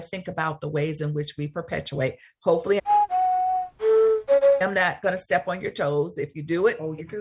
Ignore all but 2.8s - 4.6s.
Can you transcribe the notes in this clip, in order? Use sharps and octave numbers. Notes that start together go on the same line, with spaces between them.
G#5
F#5
A4
C#5
C#5